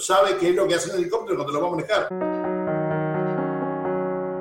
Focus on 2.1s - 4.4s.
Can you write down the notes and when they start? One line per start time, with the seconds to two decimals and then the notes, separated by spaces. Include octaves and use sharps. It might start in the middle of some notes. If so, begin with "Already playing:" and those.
Already playing: F#3
2.21 D#4
2.44 F#3
2.67 D#3
2.91 D#3
3.14 F#3
3.38 C#4
3.62 C#4
3.85 F#3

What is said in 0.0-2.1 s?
Sabe qué es lo que hace un helicóptero cuando lo va a manejar.